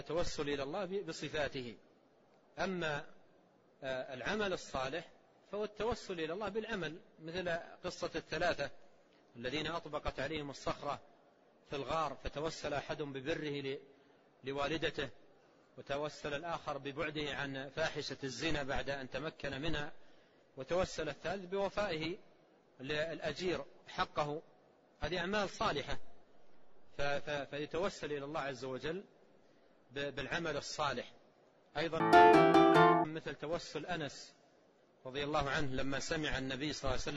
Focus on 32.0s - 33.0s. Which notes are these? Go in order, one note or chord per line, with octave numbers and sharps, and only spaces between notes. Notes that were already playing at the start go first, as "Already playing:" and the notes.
Already playing: A2 E3
F4 A4
F2 E3 E4 G4
E4 G4
F2 E3 F4 A4